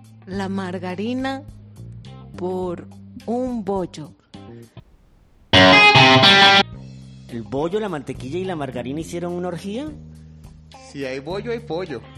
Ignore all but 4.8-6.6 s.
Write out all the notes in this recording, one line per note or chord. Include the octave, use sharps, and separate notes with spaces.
F#2
G#4
C3
G3
G3